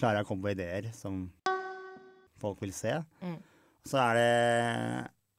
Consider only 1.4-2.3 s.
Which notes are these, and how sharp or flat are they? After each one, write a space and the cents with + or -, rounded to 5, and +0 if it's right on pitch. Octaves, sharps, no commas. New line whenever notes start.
F#4 +30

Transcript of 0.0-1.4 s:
klarer jeg å komme på ideer som